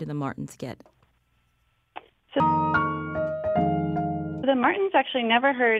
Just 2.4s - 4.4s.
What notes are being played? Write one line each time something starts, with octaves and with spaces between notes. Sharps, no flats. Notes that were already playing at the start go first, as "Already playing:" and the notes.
Already playing: F2 D#3 A#3 A#5 D#6
C#6 F6
D#5
D#5
F2 D#3 G#3 F5
F5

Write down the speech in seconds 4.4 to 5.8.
the Martins actually never heard